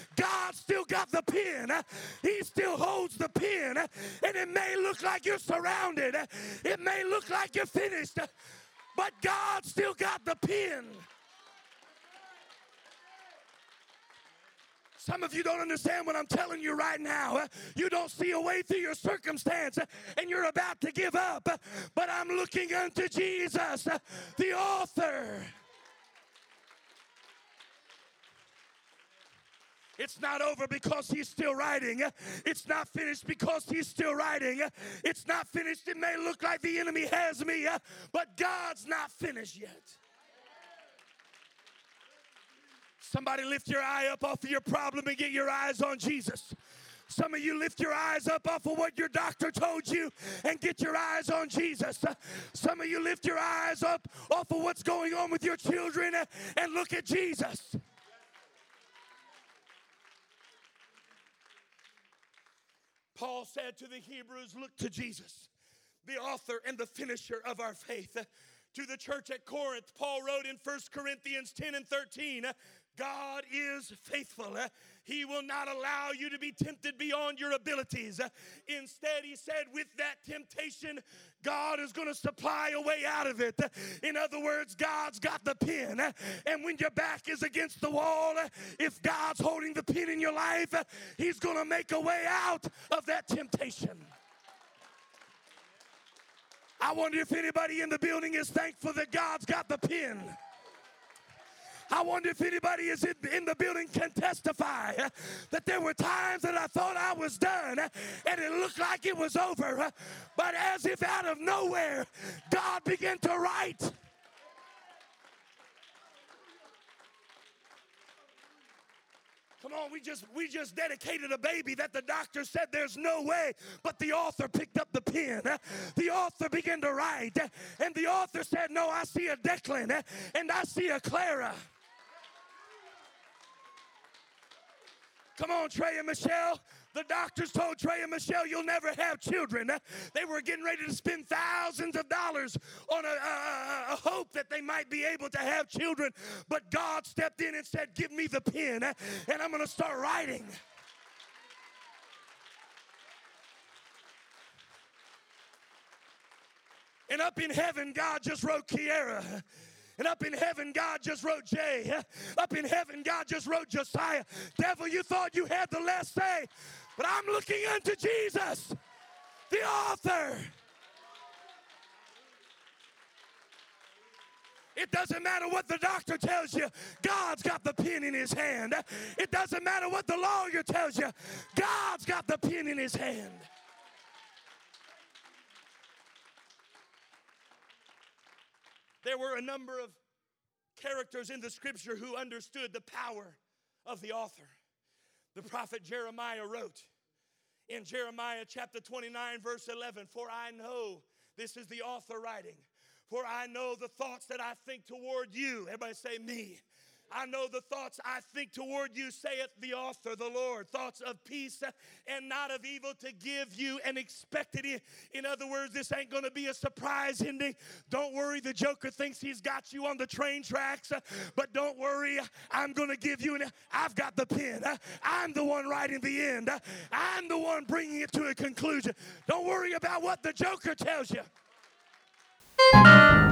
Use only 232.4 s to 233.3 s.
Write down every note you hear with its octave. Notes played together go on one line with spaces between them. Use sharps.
C5
B2 G3 G#3 G#5 C6
D4 D#5 F6
G#1 E2 G2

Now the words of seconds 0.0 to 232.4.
God still got the pen. He still holds the pen. And it may look like you're surrounded, it may look like you're finished, but God still got the pen. Some of you don't understand what I'm telling you right now. You don't see a way through your circumstance and you're about to give up. But I'm looking unto Jesus, the author It's not over because he's still writing. It's not finished because he's still writing. It's not finished. It may look like the enemy has me, but God's not finished yet. Somebody lift your eye up off of your problem and get your eyes on Jesus. Some of you lift your eyes up off of what your doctor told you and get your eyes on Jesus. Some of you lift your eyes up off of what's going on with your children and look at Jesus. Paul said to the Hebrews, Look to Jesus, the author and the finisher of our faith. To the church at Corinth, Paul wrote in 1 Corinthians 10 and 13, God is faithful. Uh, he will not allow you to be tempted beyond your abilities. Uh, instead, he said, with that temptation, God is going to supply a way out of it. Uh, in other words, God's got the pen. And when your back is against the wall, if God's holding the pen in your life, He's going to make a way out of that temptation. I wonder if anybody in the building is thankful that God's got the pen. I wonder if anybody is in, the building can testify that there were times that I thought I was done and it looked like it was over, but as if out of nowhere, God began to write. Come on, we just we just dedicated a baby that the doctor said there's no way, but the author picked up the pen. The author began to write, and the author said, "No, I see a Declan, and I see a Clara." Come on, Trey and Michelle. The doctors told Trey and Michelle, you'll never have children. They were getting ready to spend thousands of dollars on a, a, a hope that they might be able to have children. But God stepped in and said, Give me the pen, and I'm going to start writing. And up in heaven, God just wrote Kiera. And up in heaven, God just wrote Jay. Up in heaven, God just wrote Josiah. Devil, you thought you had the last say, but I'm looking unto Jesus, the author. It doesn't matter what the doctor tells you, God's got the pen in his hand. It doesn't matter what the lawyer tells you, God's got the pen in his hand. There were a number of characters in the scripture who understood the power of the author. The prophet Jeremiah wrote in Jeremiah chapter 29, verse 11 For I know, this is the author writing, for I know the thoughts that I think toward you. Everybody say, me I know the thoughts I think toward you, saith the author, the Lord, thoughts of peace and not of evil to give you an expected end. In other words, this ain't gonna be a surprise ending. Don't worry, the Joker thinks he's got you on the train tracks, but don't worry, I'm gonna give you an, I've got the pen. I'm the one writing the end. I'm the one bringing it to a conclusion. Don't worry about what the Joker tells you.